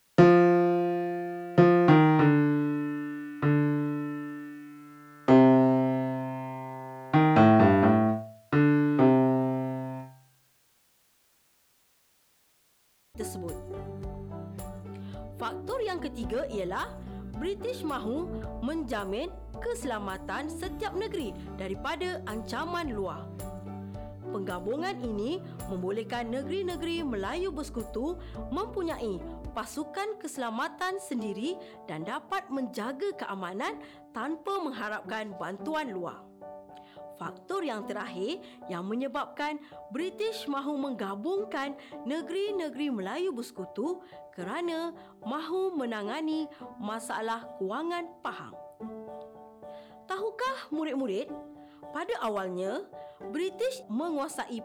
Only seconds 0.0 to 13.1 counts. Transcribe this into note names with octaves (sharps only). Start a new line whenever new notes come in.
F3
F3
D#3
D3
D3
C3
D#3
A2
G2
A2
D3
C3